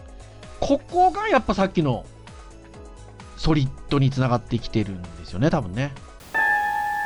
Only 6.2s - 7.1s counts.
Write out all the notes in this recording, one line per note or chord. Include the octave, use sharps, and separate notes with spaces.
G#5 A5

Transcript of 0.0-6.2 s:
ここがやっぱさっきのソリッドにつながってきてるんですよね、多分ね。